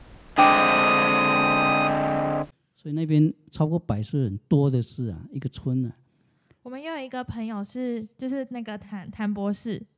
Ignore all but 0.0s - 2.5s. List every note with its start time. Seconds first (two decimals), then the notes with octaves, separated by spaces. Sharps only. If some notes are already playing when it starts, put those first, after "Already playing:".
0.38 D3 G#3 C4 D4 G5 D6 D#6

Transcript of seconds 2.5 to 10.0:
所以那边超过百岁人多的是啊，一个村啊。我们又有一个朋友是，就是那个谭谭博士，